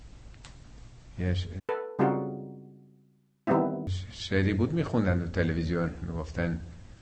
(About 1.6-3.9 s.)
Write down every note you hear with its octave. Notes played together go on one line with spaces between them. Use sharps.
A4 B4
C#3 G3 C4 D#4 F4 F#4
D#3 E3 G3 B3 C4 E4